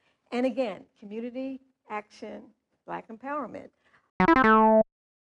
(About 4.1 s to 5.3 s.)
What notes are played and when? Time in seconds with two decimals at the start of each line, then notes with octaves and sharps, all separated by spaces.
4.20 F#3
4.28 E4
4.36 C4
4.44 A3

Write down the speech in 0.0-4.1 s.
And again, community action, black empowerment.